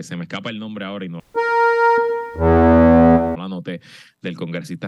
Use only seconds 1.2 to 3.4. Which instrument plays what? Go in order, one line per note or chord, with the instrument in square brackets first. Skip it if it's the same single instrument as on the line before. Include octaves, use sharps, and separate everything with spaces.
[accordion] A#4
E2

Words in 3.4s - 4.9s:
la noté del congresista